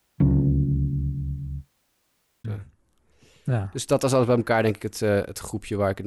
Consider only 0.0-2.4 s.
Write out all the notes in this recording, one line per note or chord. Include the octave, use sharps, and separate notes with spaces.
D1 C#2